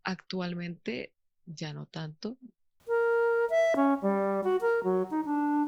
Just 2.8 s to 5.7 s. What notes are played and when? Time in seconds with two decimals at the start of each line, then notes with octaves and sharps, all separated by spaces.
2.88 A#4
3.50 E5
3.76 C#4
4.02 G3
4.44 F#4
4.61 A#4
4.84 F#3
5.11 D#4
5.25 D4